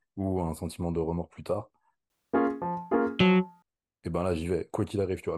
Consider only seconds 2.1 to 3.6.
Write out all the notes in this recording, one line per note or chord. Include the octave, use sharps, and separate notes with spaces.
A#3 C#4 F4 G#4
F3
A#3 C#4 F4 G#4
F3 F#3